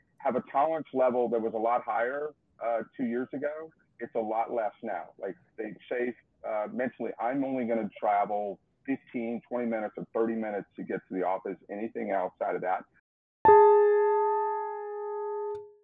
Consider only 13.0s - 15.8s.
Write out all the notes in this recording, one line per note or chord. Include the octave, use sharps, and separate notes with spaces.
G#4 A5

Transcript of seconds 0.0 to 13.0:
have a tolerance level that was a lot higher uh, two years ago it's a lot less now. Like they say uh, mentally, I'm only going to travel 15, 20 minutes or 30 minutes to get to the office. Anything outside of that,